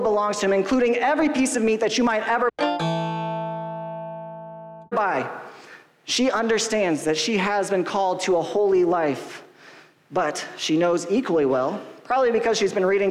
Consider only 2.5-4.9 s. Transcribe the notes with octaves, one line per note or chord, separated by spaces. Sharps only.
F3 D4 F4
E3 A3